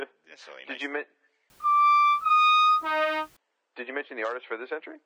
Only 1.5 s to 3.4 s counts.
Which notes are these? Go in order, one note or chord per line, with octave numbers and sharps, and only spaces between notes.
D6
D#6
D#4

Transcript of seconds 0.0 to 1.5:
necessarily nice. Did you men-